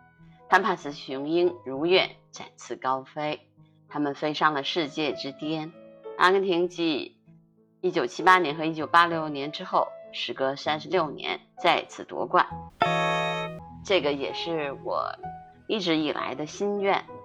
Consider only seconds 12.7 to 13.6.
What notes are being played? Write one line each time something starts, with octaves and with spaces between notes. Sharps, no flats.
E3 F#4 A4 C#5 D#5 F5